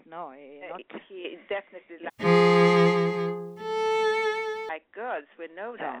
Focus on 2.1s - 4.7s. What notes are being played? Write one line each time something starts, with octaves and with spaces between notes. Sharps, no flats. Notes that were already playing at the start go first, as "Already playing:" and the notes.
F3 G#4
A4